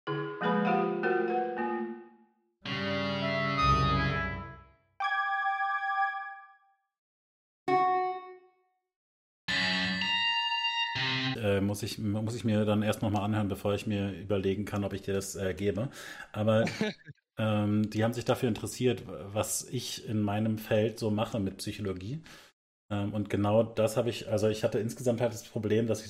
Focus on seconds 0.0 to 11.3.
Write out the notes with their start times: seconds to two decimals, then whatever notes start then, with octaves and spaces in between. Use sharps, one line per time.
0.07 D3 E4 G#4
0.41 F3 G#3 A#3 G#4 B4 B5
0.65 F4 G4 C5 F5 F#5
1.03 A3 F4 F#4 A#4 C5 F#5
1.28 B4 F#5
1.57 A3 A#3 F4
2.66 G2 C#3 G3
3.22 E5
3.58 C2 F#2 D#6
3.96 E4
5.00 G5 D6 G#6
7.68 F#4
9.49 F#2 A6 B6
10.02 A#5
10.96 C3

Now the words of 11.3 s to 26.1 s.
Äh, muss, ich, muss ich mir dann erst nochmal anhören, bevor ich mir überlegen kann, ob ich dir das äh, gebe. Aber ähm, die haben sich dafür interessiert, was ich in meinem Feld so mache mit Psychologie. Ähm, und genau das habe ich, also ich hatte insgesamt halt das Problem, dass ich